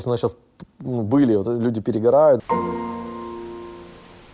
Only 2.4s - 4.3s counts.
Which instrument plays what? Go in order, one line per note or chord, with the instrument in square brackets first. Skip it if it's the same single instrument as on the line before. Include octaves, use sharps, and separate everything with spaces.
[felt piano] F2 A#3 B4 A#5 C6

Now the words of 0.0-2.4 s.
есть у нас сейчас ну, были, вот, люди перегорают